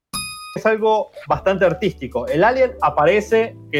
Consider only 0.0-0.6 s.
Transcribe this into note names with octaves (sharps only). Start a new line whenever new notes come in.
D#6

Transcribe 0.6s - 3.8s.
es algo bastante artístico. El alien aparece, que